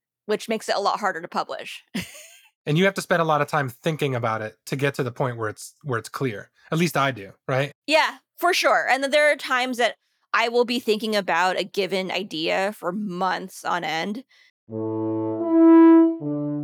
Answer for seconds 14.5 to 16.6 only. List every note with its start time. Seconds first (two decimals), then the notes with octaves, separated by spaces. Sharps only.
14.70 A2
15.40 E4
16.21 D3